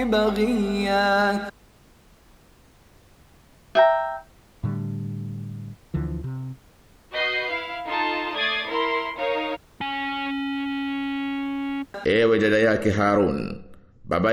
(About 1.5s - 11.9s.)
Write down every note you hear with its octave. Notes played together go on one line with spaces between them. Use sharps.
E5 G5 A#5
A2 D3 G3
D2 D3 E3 F3
C3
F#4 B4 D#5 G6 C7
E4 F5
D#4 F4 A4 A5 C6
A3 D5 D#6 G#6 A6 C7
E4 A#4 C6
D#4 A#4 C#5 F5
C#4 G#5